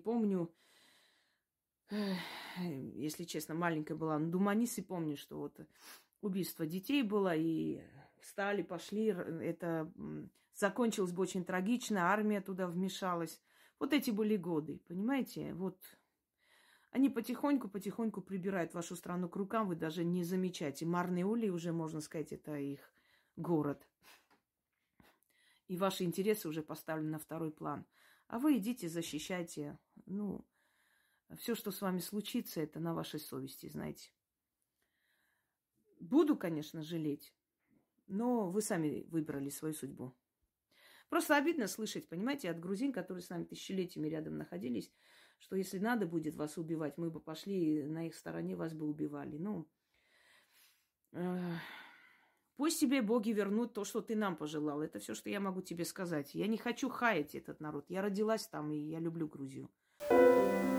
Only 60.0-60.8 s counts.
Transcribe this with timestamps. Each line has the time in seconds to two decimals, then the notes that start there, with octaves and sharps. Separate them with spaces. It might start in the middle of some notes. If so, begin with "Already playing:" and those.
Already playing: D5
60.10 C4 F4 B4
60.36 G3
60.62 C4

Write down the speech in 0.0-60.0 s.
помню, если честно, маленькая была, но Думаниси помню, что вот убийство детей было, и встали, пошли, это закончилось бы очень трагично, армия туда вмешалась. Вот эти были годы, понимаете? Вот они потихоньку-потихоньку прибирают вашу страну к рукам, вы даже не замечаете. Марный Ули уже, можно сказать, это их город. И ваши интересы уже поставлены на второй план. А вы идите, защищайте. Ну, все, что с вами случится, это на вашей совести, знаете. Буду, конечно, жалеть, но вы сами выбрали свою судьбу. Просто обидно слышать, понимаете, от грузин, которые с нами тысячелетиями рядом находились, что если надо будет вас убивать, мы бы пошли на их стороне, вас бы убивали. Ну, э, пусть тебе боги вернут то, что ты нам пожелал. Это все, что я могу тебе сказать. Я не хочу хаять этот народ. Я родилась там, и я люблю Грузию.